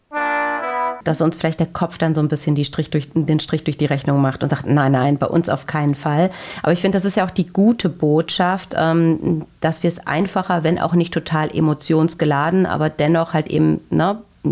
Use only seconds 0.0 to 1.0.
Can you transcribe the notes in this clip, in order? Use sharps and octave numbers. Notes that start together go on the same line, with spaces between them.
A#2 D4
B3 E4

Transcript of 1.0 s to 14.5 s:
dass uns vielleicht der Kopf dann so ein bisschen Strich durch, den Strich durch die Rechnung macht und sagt, nein, nein, bei uns auf keinen Fall. Aber ich finde, das ist ja auch die gute Botschaft, ähm, dass wir es einfacher, wenn auch nicht total emotionsgeladen, aber dennoch halt eben ne,